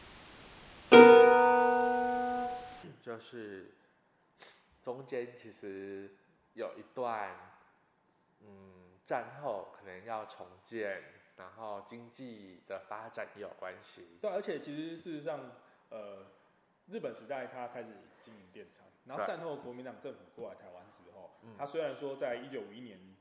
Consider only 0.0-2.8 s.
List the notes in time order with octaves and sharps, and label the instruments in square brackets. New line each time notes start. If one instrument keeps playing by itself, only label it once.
[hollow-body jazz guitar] B3 A#4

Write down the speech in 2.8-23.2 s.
就是中间其实有一段，嗯，战后可能要重建，然后经济的发展也有关系。对，而且其实事实上，呃。日本时代，他开始经营电厂，然后战后国民党政府过来台湾之后，他虽然说在一九五一年，